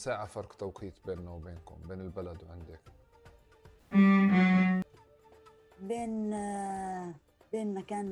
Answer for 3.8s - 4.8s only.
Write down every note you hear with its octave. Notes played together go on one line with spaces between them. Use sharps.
G3
F#3